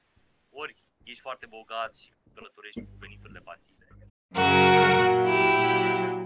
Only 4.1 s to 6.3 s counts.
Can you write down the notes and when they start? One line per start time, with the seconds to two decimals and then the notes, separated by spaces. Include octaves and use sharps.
4.35 F#2 C#3 F#3 F#4 A#4
4.95 A#2 F#3
5.24 E4 G4
5.55 A#2 F#3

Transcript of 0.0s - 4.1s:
Ori ești foarte bogat și călătorești cu veniturile pasive,